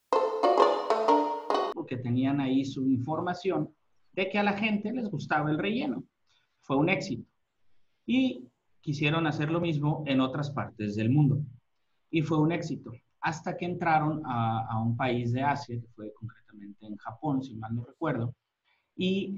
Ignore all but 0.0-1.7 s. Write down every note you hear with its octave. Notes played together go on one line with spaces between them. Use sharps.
A4 C5
F4 F#4 D5
G#4 C5 D5
A3
D4 A#4
G#3 F#4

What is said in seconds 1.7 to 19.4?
Porque tenían ahí su información de que a la gente les gustaba el relleno. Fue un éxito. Y quisieron hacer lo mismo en otras partes del mundo. Y fue un éxito. Hasta que entraron a, un país de Asia, que fue concretamente en Japón, si mal no recuerdo. Y